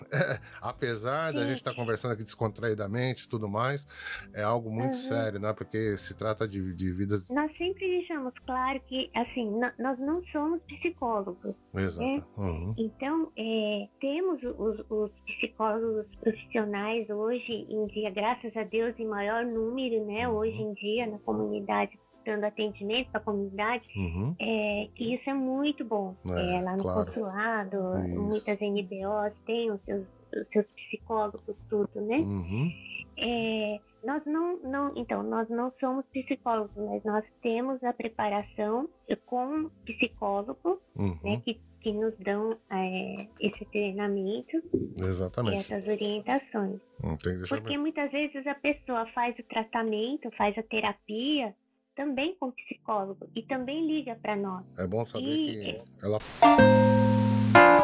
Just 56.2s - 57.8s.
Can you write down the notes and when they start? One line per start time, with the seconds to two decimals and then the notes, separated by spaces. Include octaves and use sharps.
56.42 D4 F5 A#5
56.58 A2 G#3 B3 C5
57.55 F3 D4 F4 D5 G#5 B5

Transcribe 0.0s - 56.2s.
É, apesar da gente estar tá conversando aqui descontraidamente e tudo mais, é algo muito uhum. sério, né? Porque se trata de, de vidas. Nós sempre deixamos claro que, assim, nós não somos psicólogos. Exato. Né? Uhum. Então, é, temos os, os psicólogos profissionais hoje em dia, graças a Deus, em maior número, né? Uhum. Hoje em dia, na comunidade dando atendimento para a comunidade, uhum. é, que isso é muito bom. É, é lá no claro. consulado, isso. muitas NBOs têm os seus, os seus psicólogos, tudo, né? Uhum. É, nós não, não, então, nós não somos psicólogos, mas nós temos a preparação com psicólogo, uhum. né, que, que nos dão é, esse treinamento Exatamente. e essas orientações. Porque bem. muitas vezes a pessoa faz o tratamento, faz a terapia, também com psicólogo e também liga para nós. É bom saber e, que ela